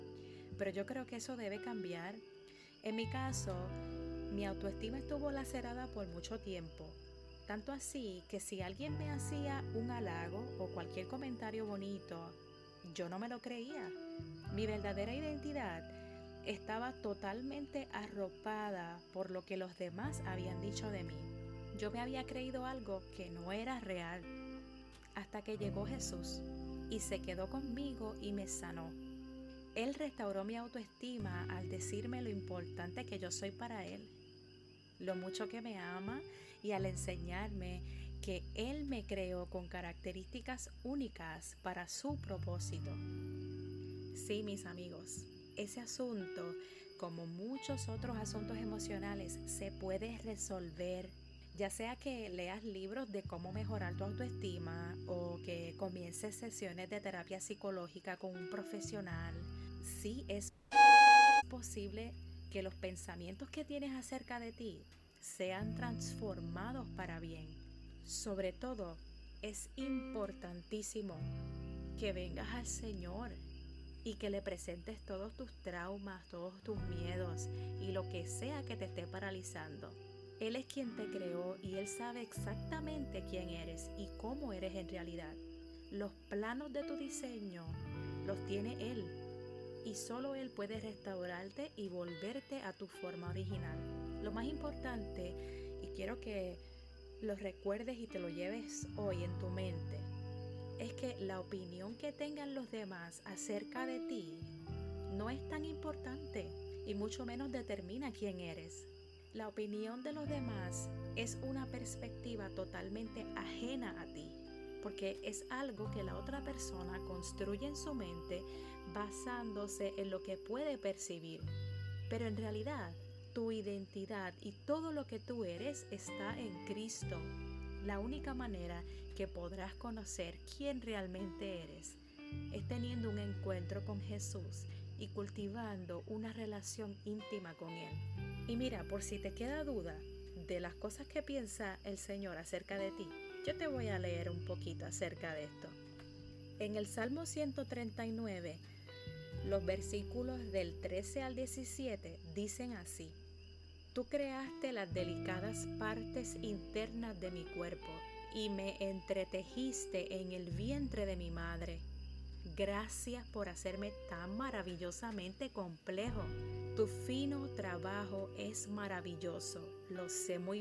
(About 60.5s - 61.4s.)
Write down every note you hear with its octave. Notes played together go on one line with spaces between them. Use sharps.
G#5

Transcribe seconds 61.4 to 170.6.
posible que los pensamientos que tienes acerca de ti sean transformados para bien. Sobre todo, es importantísimo que vengas al Señor y que le presentes todos tus traumas, todos tus miedos y lo que sea que te esté paralizando. Él es quien te creó y Él sabe exactamente quién eres y cómo eres en realidad. Los planos de tu diseño los tiene Él y solo Él puede restaurarte y volverte a tu forma original. Lo más importante, y quiero que lo recuerdes y te lo lleves hoy en tu mente, es que la opinión que tengan los demás acerca de ti no es tan importante y mucho menos determina quién eres. La opinión de los demás es una perspectiva totalmente ajena a ti porque es algo que la otra persona construye en su mente basándose en lo que puede percibir. Pero en realidad, tu identidad y todo lo que tú eres está en Cristo. La única manera que podrás conocer quién realmente eres es teniendo un encuentro con Jesús y cultivando una relación íntima con Él. Y mira, por si te queda duda de las cosas que piensa el Señor acerca de ti, yo te voy a leer un poquito acerca de esto. En el Salmo 139, los versículos del 13 al 17 dicen así. Tú creaste las delicadas partes internas de mi cuerpo y me entretejiste en el vientre de mi madre. Gracias por hacerme tan maravillosamente complejo. Tu fino trabajo es maravilloso, lo sé muy